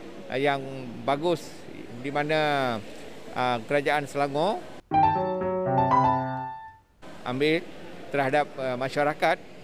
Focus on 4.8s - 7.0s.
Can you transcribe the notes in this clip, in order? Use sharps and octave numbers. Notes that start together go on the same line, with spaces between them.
D#3 G5
A5
F#3
F#3
C3
A5
C3 B5
A5